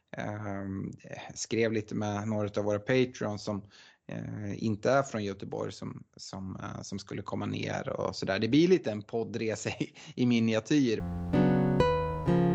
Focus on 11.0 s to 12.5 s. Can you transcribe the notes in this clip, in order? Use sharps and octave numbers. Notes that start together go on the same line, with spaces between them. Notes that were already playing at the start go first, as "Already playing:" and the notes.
Already playing: F2
C#3 F#3 B3 D4
D#2 B4
C#3 F3 A#3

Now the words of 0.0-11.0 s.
Ehm, skrev lite med några av våra patrons som eh, inte är från Göteborg som, som, eh, som skulle komma ner och sådär. Det blir lite en poddresa i, i miniatyr.